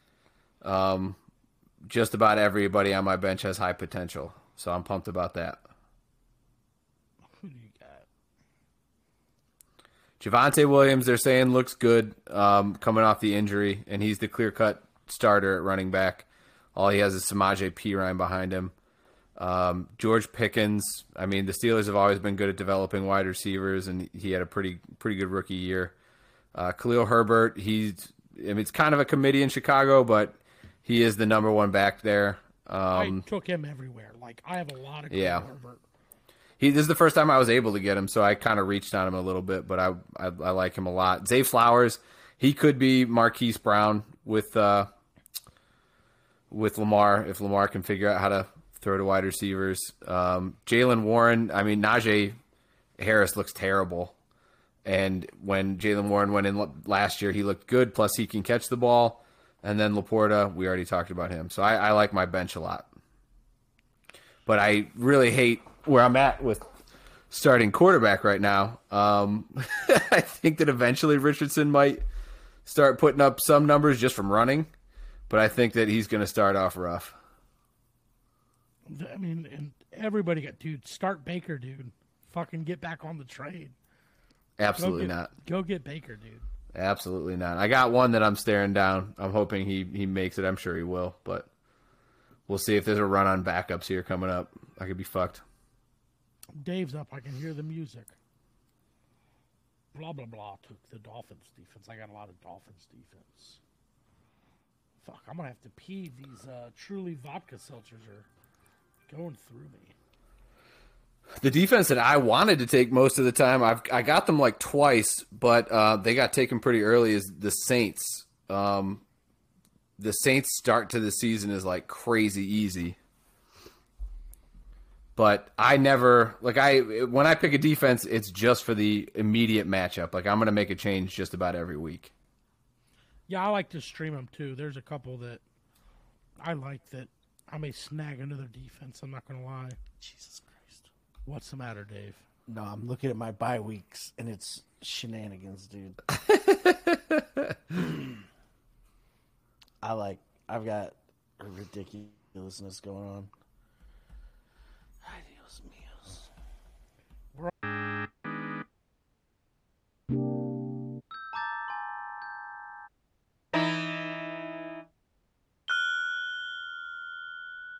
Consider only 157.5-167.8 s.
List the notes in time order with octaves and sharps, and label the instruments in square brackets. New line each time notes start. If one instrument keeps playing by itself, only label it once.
[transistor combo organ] G#2 D4 G#4 G5 A#5 E6
D#3 G#3 B3 D4
[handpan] C3 A#3 D4 G4
[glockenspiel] E6 G6
A5 A#5 D6 G6 A6
G#5 C6
G6
[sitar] E3 D#4 E4
[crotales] F6 F#6 G7